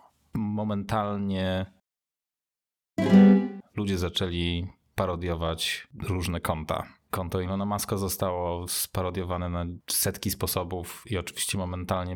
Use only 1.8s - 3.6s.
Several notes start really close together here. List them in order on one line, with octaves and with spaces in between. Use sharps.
E4 C4 G#4 G3 B3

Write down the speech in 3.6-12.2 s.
ludzie zaczęli parodiować różne konta. Konto Ilona Maska zostało sparodiowane na setki sposobów i oczywiście momentalnie